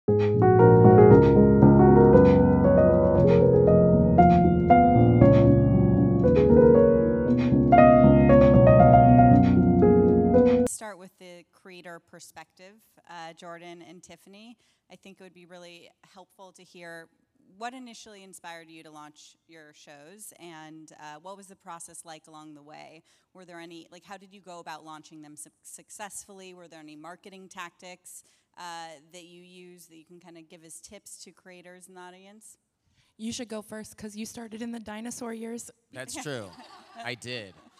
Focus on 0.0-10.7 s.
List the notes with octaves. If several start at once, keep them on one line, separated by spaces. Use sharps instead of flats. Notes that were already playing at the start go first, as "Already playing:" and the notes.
G#2 G#4
A#1
F#4
A#1 A#4
G#2 F#4
G#4
C#2 A#4
G#3
C#2
F#4
B3
A#4
F#2 B4
B3
F3 C#5
D#5
B3 C#5
C#5
F1 C#5
G#4
A#4
F1 B4
G#4
F1 D#5
D#2
F3 F5
F3
B3 F5
A#1
C#2 C#5
C#2
F#3
C#2
D#2 B4
G#4
D#2 A#4
B4
A#4
D#2 C#5
D#3
B2
C#2
F5
B2 D#5
C#2
B2 C#5
C#5
B1 C#5
D#5
B1 F5
F5
B2
F5
F#2
F3
A#3 G#4
A#3
B3 B4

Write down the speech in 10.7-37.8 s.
start with the creator perspective, uh, Jordan and Tiffany. I think it would be really helpful to hear what initially inspired you to launch your shows and uh, what was the process like along the way were there any like how did you go about launching them su- successfully were there any marketing tactics uh, that you use that you can kind of give as tips to creators and the audience You should go first because you started in the dinosaur years. That's true. I did.